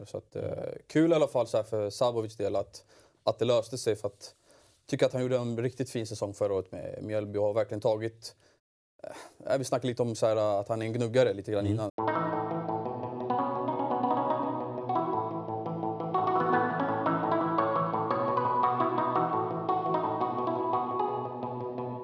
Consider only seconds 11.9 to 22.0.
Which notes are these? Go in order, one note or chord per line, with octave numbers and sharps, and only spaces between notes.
A2
D#4
E3
A2
E3
A2
B2
B2
B2
B3
B2 C#4
B2
D#4
B2
C#4
B2 B3
B3
B2 D#4
C#4
B2
D#4
B2
B2
B2
F#4
E3 E4
A2
E3
A2
E3
A2
E3
F#4
A2
F#4
E3 B3
A2 B3
E3
C#4
A2
E3 D#4
A2
E4
E3
A2 C#5
E3
A2
B2 C#5
B2
B4
B2
B2 F#4
B2 E4
B2 D#4
E3 F#4
A2
E3
A2 F#4
E3
D#4
A2
B2 F#4
B2
E4
B2
B2 F#4
B2
G#4
B2
B2
B2
B2
B2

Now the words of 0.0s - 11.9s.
Så att, eh, kul i alla fall så för Sabovic del att, att det löste sig. För att, tycker att han gjorde en riktigt fin säsong förra året med Mjällby och har verkligen tagit eh, vi snackade lite om så här, att han är en gnuggare lite grann innan.